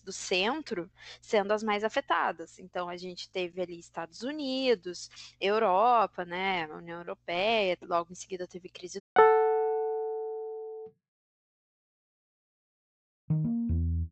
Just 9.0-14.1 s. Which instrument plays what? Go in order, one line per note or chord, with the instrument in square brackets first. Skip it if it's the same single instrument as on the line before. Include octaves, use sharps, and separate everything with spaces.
[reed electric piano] A4 F#5
[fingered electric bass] D#3
A#3
E2